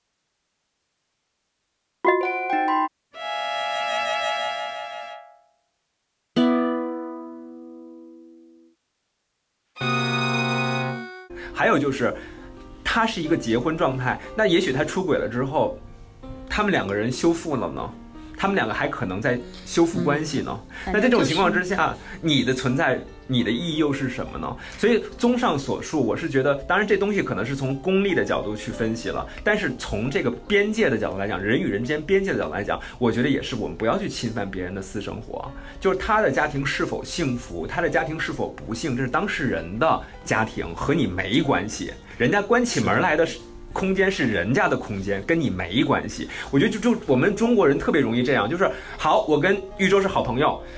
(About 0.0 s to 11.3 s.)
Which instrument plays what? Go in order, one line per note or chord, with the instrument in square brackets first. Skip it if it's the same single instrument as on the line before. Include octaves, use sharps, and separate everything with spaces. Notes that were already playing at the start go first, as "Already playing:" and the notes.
[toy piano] F4 F#4 D#5
[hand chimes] C5 F#5 D7
D#4 G5
B5 C6
[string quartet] D5 E5 F5 G#5
[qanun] B3 E4 D5
[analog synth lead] C3 [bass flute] A#3 [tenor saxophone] F#4 [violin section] D#6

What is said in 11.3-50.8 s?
还有就是，他是一个结婚状态，那也许他出轨了之后，他们两个人修复了呢？他们两个还可能在修复关系呢。那在这种情况之下，你的存在，你的意义又是什么呢？所以，综上所述，我是觉得，当然这东西可能是从功利的角度去分析了，但是从这个边界的角度来讲，人与人之间边界的角度来讲，我觉得也是我们不要去侵犯别人的私生活。就是他的家庭是否幸福，他的家庭是否不幸，这是当事人的家庭，和你没关系。人家关起门来的。空间是人家的空间，跟你没关系。我觉得就就我们中国人特别容易这样，就是好，我跟豫州是好朋友，